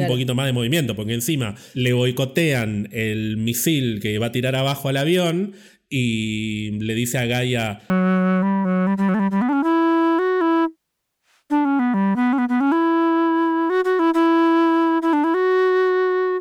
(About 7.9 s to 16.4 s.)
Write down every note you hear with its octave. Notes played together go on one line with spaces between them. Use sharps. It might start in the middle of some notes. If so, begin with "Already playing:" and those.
Already playing: F#3
G3
F#3
G3
G3
F#3
A3
G3
G3
B3
D4
C#4
E4
F#4
E4
D4
C#4
B3
G3
B3
C#4
B3
B3
C#4
E4
F#4
F#4
E4
E4
E4
D4
E4
F#4